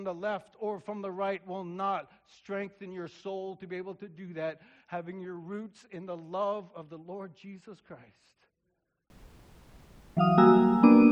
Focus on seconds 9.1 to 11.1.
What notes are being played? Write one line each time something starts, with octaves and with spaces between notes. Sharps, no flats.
E3 F#3 F5 D#6
G3 A#3 F#4 G#5 A#5 E6
A#3 B3 D4 D6 D#7